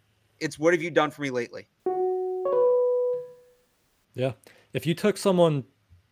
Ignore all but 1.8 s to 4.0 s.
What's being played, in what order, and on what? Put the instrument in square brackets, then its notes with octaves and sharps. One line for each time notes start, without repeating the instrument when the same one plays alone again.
[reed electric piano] F#4
C#5
B4